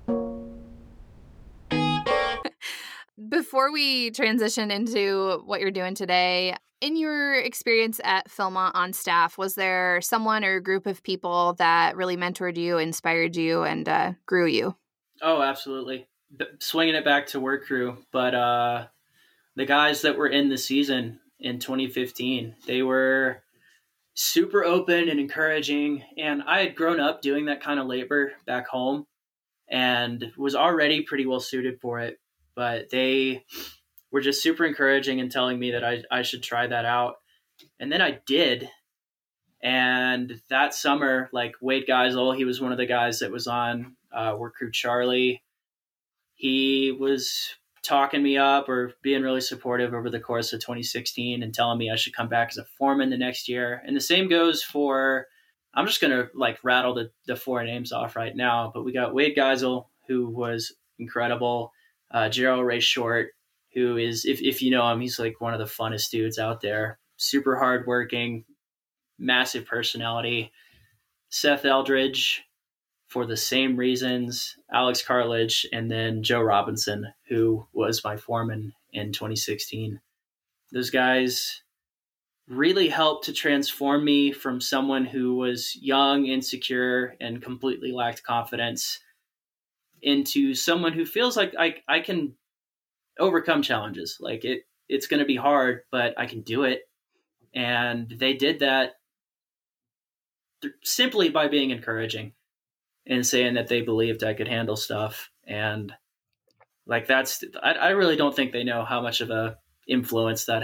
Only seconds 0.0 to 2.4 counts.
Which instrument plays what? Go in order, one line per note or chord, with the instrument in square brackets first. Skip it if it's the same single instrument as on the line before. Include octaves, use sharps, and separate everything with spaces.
[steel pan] A#3 C#5
[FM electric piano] D#3 B3 [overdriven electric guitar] G#4 [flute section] G#5
[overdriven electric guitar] A#3 [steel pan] A4 B4 [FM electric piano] C5 D5 [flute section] G5 C#6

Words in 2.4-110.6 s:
Before we transition into what you're doing today, in your experience at Philmont on staff, was there someone or a group of people that really mentored you, inspired you, and uh, grew you? Oh, absolutely swinging it back to work crew, but uh, the guys that were in the season in 2015, they were super open and encouraging. And I had grown up doing that kind of labor back home and was already pretty well suited for it. But they were just super encouraging and telling me that I, I should try that out. And then I did. And that summer, like Wade Geisel, he was one of the guys that was on uh, Work Crew Charlie he was talking me up or being really supportive over the course of 2016 and telling me I should come back as a foreman the next year. And the same goes for I'm just gonna like rattle the, the four names off right now, but we got Wade Geisel, who was incredible, uh, Gerald Ray Short, who is if, if you know him, he's like one of the funnest dudes out there. Super hardworking, massive personality. Seth Eldridge, for the same reasons Alex Cartledge and then Joe Robinson, who was my foreman in 2016. Those guys really helped to transform me from someone who was young, insecure, and completely lacked confidence into someone who feels like I, I can overcome challenges. Like it, it's going to be hard, but I can do it. And they did that th- simply by being encouraging and saying that they believed I could handle stuff. And like that's, I, I really don't think they know how much of a influence that